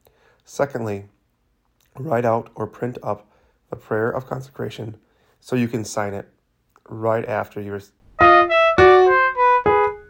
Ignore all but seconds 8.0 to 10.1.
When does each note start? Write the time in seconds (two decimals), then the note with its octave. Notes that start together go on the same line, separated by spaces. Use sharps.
8.20 F4 D#5
8.50 E5
8.78 F#4 D5
9.07 C5
9.37 B4
9.66 G#4 B4